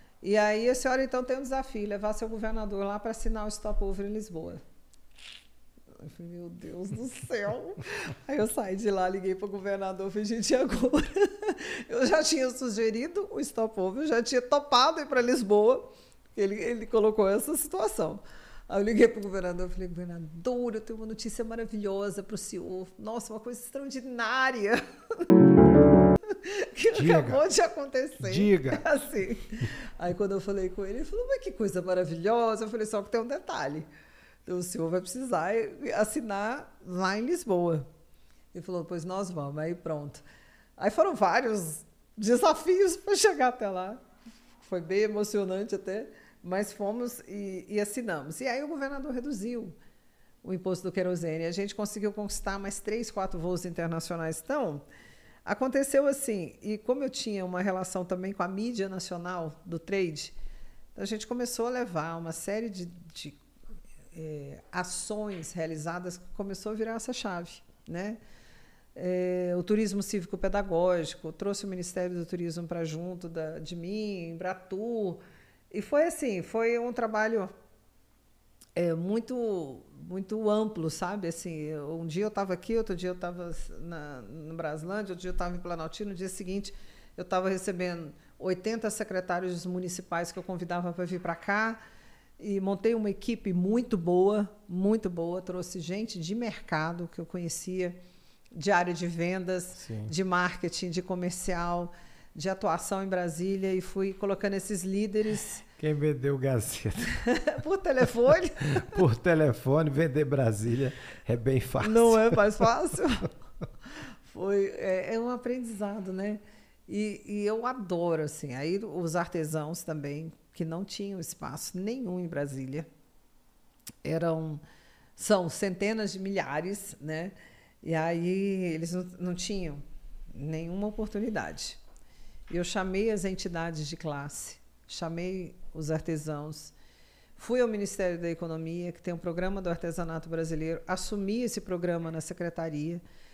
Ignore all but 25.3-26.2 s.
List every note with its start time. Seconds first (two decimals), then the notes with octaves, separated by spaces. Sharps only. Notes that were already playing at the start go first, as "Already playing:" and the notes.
Already playing: F#3 A3 E4
25.39 C#3
25.57 D2
25.74 A3 D4
25.93 F#3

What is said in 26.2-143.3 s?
que Diga. acabou de acontecer. Diga. Assim. Aí quando eu falei com ele, ele falou, mas que coisa maravilhosa. Eu falei, só que tem um detalhe o senhor vai precisar assinar lá em Lisboa. Ele falou, pois nós vamos, aí pronto. Aí foram vários desafios para chegar até lá. Foi bem emocionante até, mas fomos e, e, assinamos. E aí o governador reduziu o imposto do querosene. A gente conseguiu conquistar mais três, quatro voos internacionais. Então, aconteceu assim. E como eu tinha uma relação também com a mídia nacional do trade, a gente começou a levar uma série de, de é, ações realizadas começou a virar essa chave, né? É, o turismo cívico-pedagógico trouxe o Ministério do Turismo para junto da, de mim, Embratur, e foi assim, foi um trabalho é, muito muito amplo, sabe? Assim, um dia eu estava aqui, outro dia eu estava no Braslândia, outro dia eu estava em Planaltino, no dia seguinte eu estava recebendo 80 secretários municipais que eu convidava para vir para cá e montei uma equipe muito boa, muito boa. Trouxe gente de mercado que eu conhecia, de área de vendas, Sim. de marketing, de comercial, de atuação em Brasília e fui colocando esses líderes. Quem vendeu Gazeta? Por telefone? Por telefone, vender Brasília é bem fácil. Não é mais fácil? Foi, é, é um aprendizado, né? E, e, eu adoro, assim. Aí os artesãos também que não tinham espaço nenhum em Brasília. Eram são centenas de milhares, né? E aí eles não, não tinham nenhuma oportunidade. Eu chamei as entidades de classe, chamei os artesãos, fui ao Ministério da Economia, que tem um programa do artesanato brasileiro, assumi esse programa na secretaria